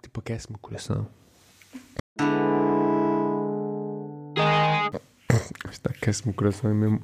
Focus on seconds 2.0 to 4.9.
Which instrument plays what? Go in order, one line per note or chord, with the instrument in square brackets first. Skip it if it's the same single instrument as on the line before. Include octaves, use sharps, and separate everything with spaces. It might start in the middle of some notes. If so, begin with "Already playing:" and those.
[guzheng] D3 B3 [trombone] G#3 [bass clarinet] E4
[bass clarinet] D#3 [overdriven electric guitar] G#4 D#5